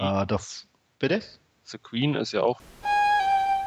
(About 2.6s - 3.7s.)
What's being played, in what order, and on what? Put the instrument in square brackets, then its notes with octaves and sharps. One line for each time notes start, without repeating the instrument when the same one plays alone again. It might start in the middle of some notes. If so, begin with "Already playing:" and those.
[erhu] G#5
G5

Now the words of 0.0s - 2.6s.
Äh, der, bitte? The Queen ist ja auch